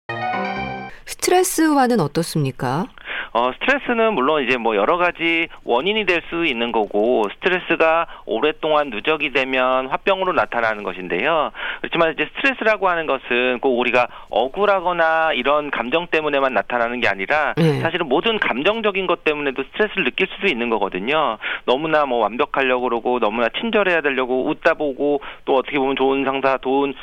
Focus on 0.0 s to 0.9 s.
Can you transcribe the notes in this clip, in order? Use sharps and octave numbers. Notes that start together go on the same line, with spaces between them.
A#2 D#5
F#5
G3 C4 F#5
G5
C2 G5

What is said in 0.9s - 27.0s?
스트레스와 효과는 어떻습니까? 어, 스트레스는 물론 이제 뭐 여러 가지 원인이 될 수 있는 거고 스트레스가 오랫동안 누적이 되면 화병으로 나타나는 것인데요. 그렇지만 이제 스트레스라고 하는 것은 꼭 우리가 억울하거나 이런 감정 때문에만 나타나는 게 아니라 네. 사실은 모든 감정적인 것 때문에도 스트레스를 느낄 수도 있는 거거든요. 너무나 뭐 완벽하려고 그러고 너무나 친절해야 되려고 웃다 보고 또 어떻게 보면 좋은 상사, 좋은